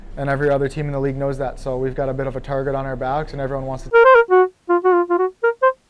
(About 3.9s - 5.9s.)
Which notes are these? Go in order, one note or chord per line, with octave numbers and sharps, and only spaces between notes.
A#4
C5
A#4
F#4
F4
F#4
F4
F4
F#4
A#4
C5